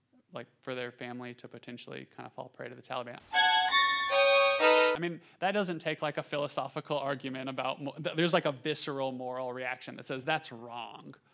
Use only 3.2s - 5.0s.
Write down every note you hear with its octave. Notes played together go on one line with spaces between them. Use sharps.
F#5 A5 G#6
C#6 A6 A#6
C#5 G5 C#6 D#6
D#4 A4 B4 D#5 E6 F6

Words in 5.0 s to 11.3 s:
I mean, that doesn't take like a philosophical argument about. There's like a visceral moral reaction that says that's wrong,